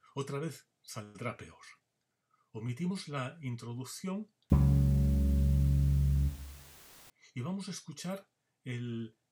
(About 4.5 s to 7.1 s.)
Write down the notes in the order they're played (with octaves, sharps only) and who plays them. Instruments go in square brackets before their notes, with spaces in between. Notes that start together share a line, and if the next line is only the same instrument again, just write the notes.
[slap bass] C#2 C#3 F#3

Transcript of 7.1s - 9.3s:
y vamos a escuchar el